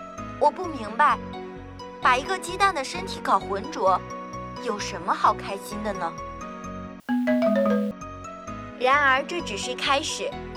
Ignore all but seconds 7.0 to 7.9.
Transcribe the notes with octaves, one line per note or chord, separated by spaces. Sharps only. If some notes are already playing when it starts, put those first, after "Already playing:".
B3
B3 D#5
G#3 E5
C#5
G#3 B4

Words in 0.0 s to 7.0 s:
我不明白，把一个鸡蛋的身体搞浑浊，有什么好开心的呢？